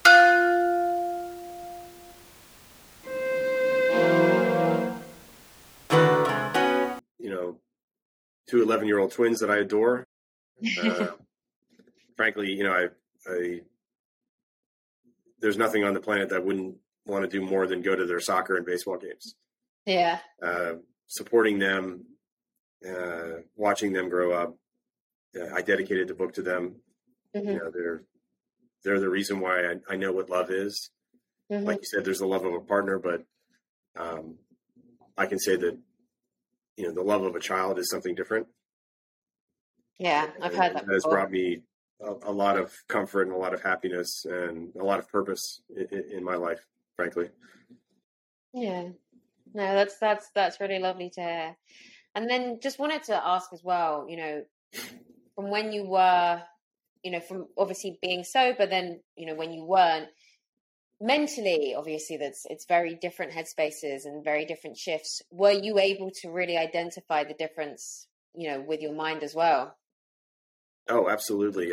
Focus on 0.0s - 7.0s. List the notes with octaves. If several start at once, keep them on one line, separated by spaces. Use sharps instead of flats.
F4 F#6
C5
E3 F#3 A#3
A2 D3 D#3 F#4 B4
C3 G#3
B3 C#4 F#4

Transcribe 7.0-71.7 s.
you know, two 11 year old twins that I adore. Uh, frankly, you know, I, I, there's nothing on the planet that I wouldn't want to do more than go to their soccer and baseball games. Yeah. Uh, supporting them, uh, watching them grow up. Uh, I dedicated the book to them. Mm-hmm. You know, they're, they're the reason why I, I know what love is. Mm-hmm. Like you said, there's the love of a partner, but um, I can say that you know the love of a child is something different. Yeah, I've had that. That has brought me a, a, lot of comfort and a lot of happiness and a lot of purpose in, in my life, frankly. Yeah, no, that's that's that's really lovely to hear. And then just wanted to ask as well, you know, from when you were, you know, from obviously being sober, then you know when you weren't, mentally obviously that's it's very different headspaces and very different shifts. Were you able to really identify the difference you know with your mind as well? Oh absolutely.